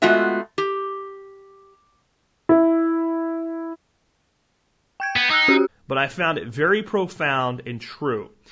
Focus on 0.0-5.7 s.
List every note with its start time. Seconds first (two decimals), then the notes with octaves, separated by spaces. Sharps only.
0.02 G#3 A3 B3 F4 F#4 E5
0.58 G4
2.49 E4
5.00 G5 G6 G#6
5.16 B3
5.30 D#4 D#6 E6 F#6
5.48 C#4 F#4 G4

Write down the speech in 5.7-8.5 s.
but I found it very profound and true.